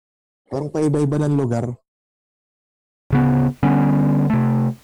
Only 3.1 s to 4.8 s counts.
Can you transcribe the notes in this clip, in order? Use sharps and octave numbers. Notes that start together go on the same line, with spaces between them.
D1 C#3 B3
D3 G3 B3 C#4
C3 A3